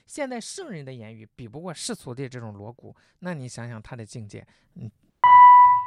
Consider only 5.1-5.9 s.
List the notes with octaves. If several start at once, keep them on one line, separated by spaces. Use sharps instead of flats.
B5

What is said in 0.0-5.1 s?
现在圣人的言语比不过世俗的这种锣鼓，那你想想他的境界，嗯，